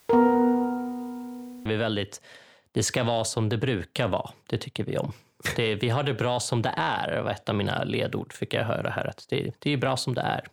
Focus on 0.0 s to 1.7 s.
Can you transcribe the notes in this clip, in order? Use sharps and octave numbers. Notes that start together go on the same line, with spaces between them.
B3 A#4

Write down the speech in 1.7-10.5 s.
vi väldigt, det ska vara som det brukar vara, det tycker vi om. Det, vi har det bra som det är, var ett av mina ledord fick jag höra här, att det, det är bra som det är.